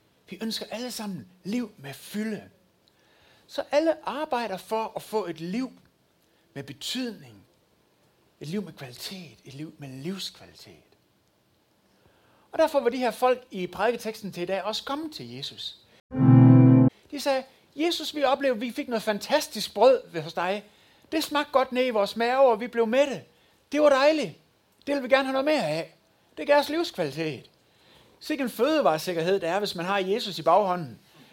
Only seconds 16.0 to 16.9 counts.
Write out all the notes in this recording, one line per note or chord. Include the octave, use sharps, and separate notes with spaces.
B2 D3 E3 A3 C4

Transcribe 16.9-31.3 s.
De sagde, Jesus, vi oplevede, at vi fik noget fantastisk brød ved hos dig. Det smagte godt ned i vores mave, og vi blev mætte. Det var dejligt. Det vil vi gerne have noget mere af. Det gav os livskvalitet. Sikke en fødevaresikkerhed, der er, hvis man har Jesus i baghånden.